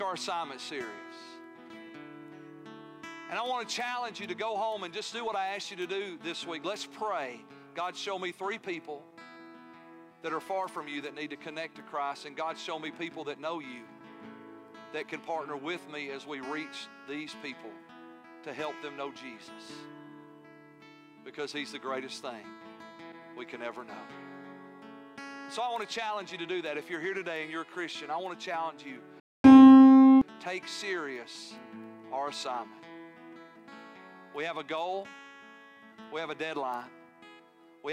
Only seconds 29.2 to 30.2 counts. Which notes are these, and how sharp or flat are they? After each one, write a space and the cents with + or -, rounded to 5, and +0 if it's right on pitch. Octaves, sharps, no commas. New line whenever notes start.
C4 +25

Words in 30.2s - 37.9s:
take serious our assignment. We have a goal, we have a deadline, we